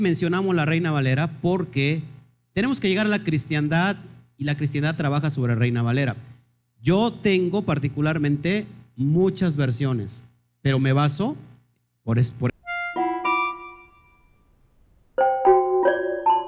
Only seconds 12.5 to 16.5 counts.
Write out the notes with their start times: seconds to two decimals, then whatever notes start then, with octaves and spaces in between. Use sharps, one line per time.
12.66 F5
12.96 E4 F4 F#5
13.25 F4 B5 D6
15.18 C5 G5
15.45 F#4 G5
15.83 F4 C#5 D5
16.26 A5 C6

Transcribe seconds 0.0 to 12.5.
mencionamos la Reina Valera? Porque tenemos que llegar a la cristiandad y la cristiandad trabaja sobre Reina Valera. Yo tengo particularmente muchas versiones, pero me baso, por, por